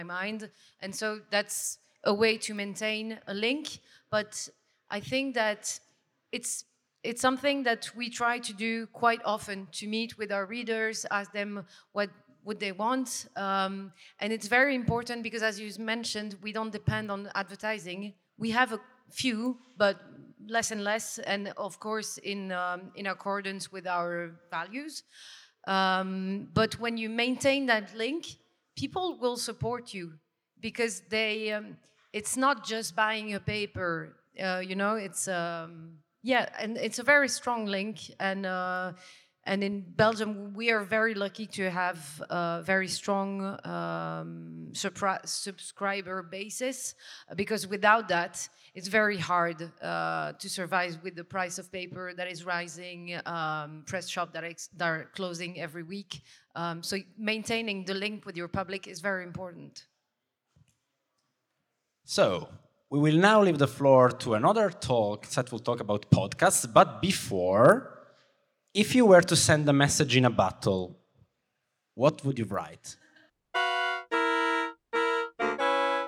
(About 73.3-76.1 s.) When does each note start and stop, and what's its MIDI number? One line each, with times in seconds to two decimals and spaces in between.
73.55 73.98 66
73.55 73.98 71
73.55 73.98 77
74.12 74.66 64
74.12 74.66 70
74.94 75.22 64
74.94 75.22 70
75.40 75.51 38
75.40 75.51 58
75.58 76.04 61
75.58 76.04 64
75.58 76.04 71
75.58 76.04 73